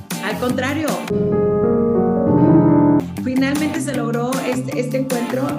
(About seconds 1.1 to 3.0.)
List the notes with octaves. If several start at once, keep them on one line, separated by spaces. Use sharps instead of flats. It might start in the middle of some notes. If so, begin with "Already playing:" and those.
Already playing: G1 F2 C3 G#3 G#4
G#3 G#4
A#3 A#4
F#3 F#4
C#4
F1 F2 C3 D#3 G#3 D4
D#4
E3 E4
D4